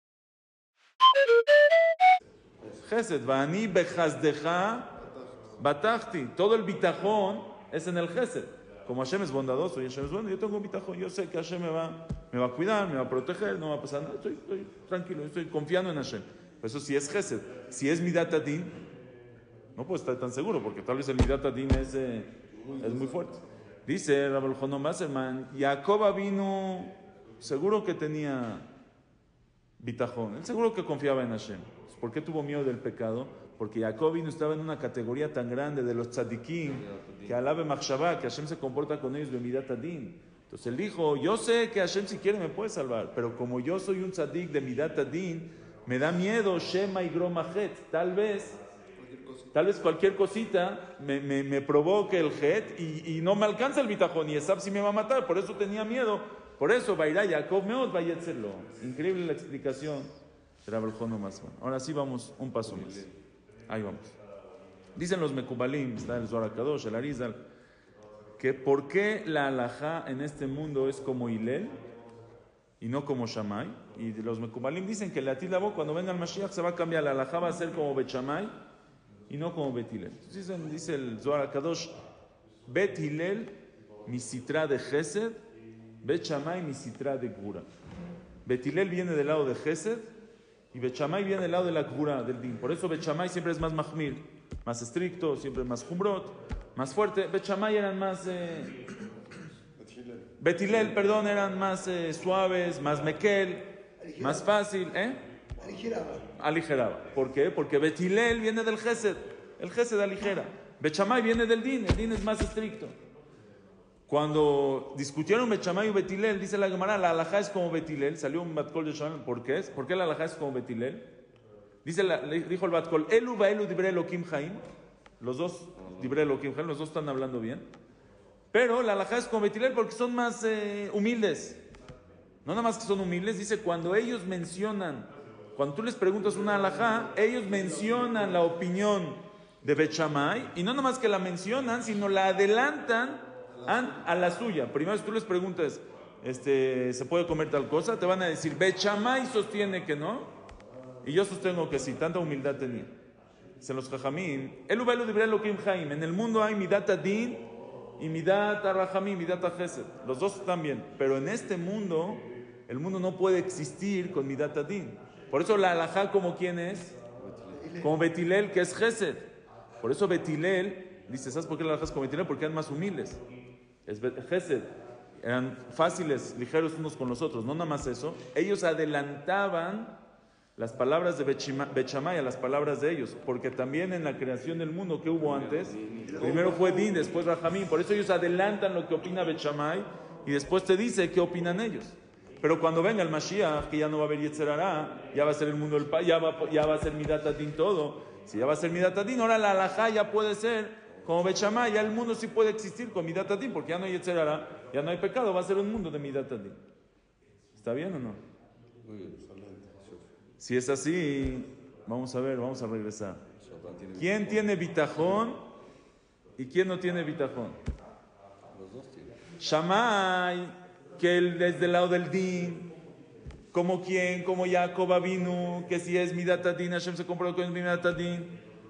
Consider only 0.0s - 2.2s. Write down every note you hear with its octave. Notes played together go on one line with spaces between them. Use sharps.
C6
C#5
A#4
D5
E5
F#5